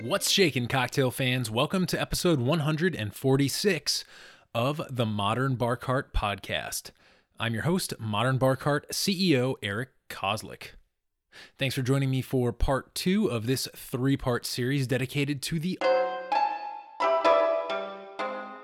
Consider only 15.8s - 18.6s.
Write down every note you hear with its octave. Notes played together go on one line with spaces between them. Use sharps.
F#3 C5
G#5 A5
G4 E5 B5
G#4 B4 D5 E5
G3
G#3 C4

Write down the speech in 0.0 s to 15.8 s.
What's shaking, cocktail fans? Welcome to episode 146 of the Modern Bar Cart podcast. I'm your host, Modern Bar Cart CEO Eric Kozlik. Thanks for joining me for part two of this three part series dedicated to the